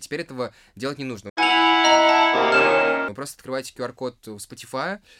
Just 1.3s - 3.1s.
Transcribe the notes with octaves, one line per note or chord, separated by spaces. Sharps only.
E4 F#5 G#5 F7
D#5 A#5 F#7
A5
D2 C3 A#3
A#2 D#3 C#4 F6 E7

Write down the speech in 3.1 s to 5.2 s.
Вы просто открываете QR-код в Spotify.